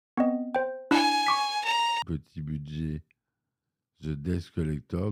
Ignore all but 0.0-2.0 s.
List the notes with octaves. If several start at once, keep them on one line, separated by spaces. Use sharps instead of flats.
B3 C4 D#5
C5 G5
D4 E4 G#5 F#6
C#6 D6 B6
A#5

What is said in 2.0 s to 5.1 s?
petit budget The Death Collector